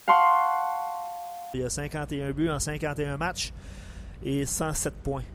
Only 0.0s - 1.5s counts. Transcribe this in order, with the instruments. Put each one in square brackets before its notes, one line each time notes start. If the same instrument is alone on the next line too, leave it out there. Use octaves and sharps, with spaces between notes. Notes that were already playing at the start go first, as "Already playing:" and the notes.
[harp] F5 F#5 A5 C6 C#6